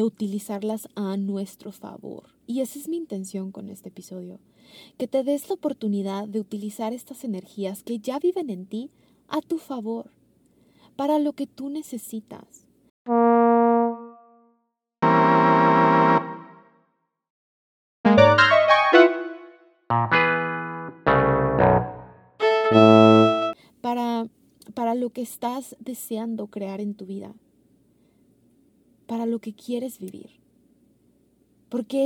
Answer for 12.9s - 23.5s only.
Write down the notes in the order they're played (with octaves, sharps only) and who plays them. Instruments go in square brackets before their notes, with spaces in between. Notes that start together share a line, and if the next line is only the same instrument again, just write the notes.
[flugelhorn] A#3
[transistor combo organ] E3 G3 A#3 C4 C#4 A#4
[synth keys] G#3 A#3
G#2 C#5 D5 A#5 D6 F#6
C6 E6 F6 G6 G#6 A#6
D#5 E5 C#6
D#5 G5 G#5 C#6
E4 F4 B4 E5 F#5
[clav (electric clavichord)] A#2
E3 B3 G#4 B4
C2 C#3 A3
B1 F#2 B2
[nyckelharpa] A4 E5
[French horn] A2 [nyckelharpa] E5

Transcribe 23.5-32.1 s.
para, para lo que estás deseando crear en tu vida, para lo que quieres vivir porque